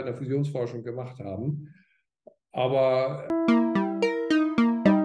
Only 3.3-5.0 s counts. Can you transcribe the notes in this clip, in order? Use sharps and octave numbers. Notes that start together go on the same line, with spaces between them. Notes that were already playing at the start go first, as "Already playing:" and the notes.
Already playing: E4
A#3
G3
A#4
D#4
A#3
G3 D#4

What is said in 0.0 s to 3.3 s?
in der Fusionsforschung gemacht haben. Aber